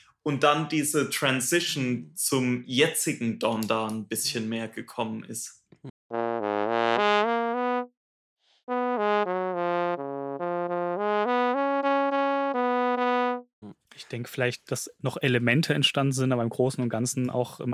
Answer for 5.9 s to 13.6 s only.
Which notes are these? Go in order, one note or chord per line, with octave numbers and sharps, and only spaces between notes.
A#2
G#2
A#2
G#3
A#3
B3
B3
G#3
F#3
F3
C#3
F3
F3
G#3
B3
C#4
C#4
C#4
B3
B3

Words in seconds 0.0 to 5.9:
und dann diese Transition zum jetzigen Donder ein bisschen mehr gekommen ist.